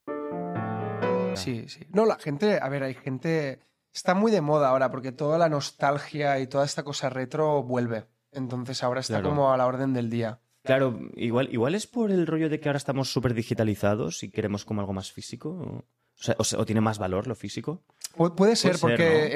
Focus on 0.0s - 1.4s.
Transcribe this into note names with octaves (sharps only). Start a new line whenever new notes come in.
D4 A4
F3
A2
G#3
F#3 B4